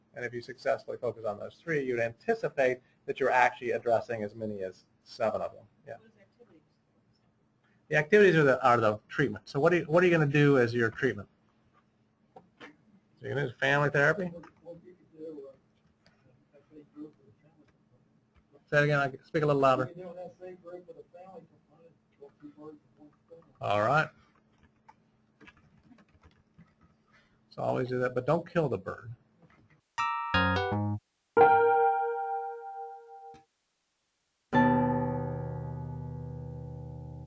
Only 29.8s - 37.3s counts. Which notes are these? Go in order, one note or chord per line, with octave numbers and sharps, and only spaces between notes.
A#5 D6 E6
F#2 C5 A#5 D#6 F6 G#6
G4 B4 F#5
G#2
A#4 G5
D#2 B2 A5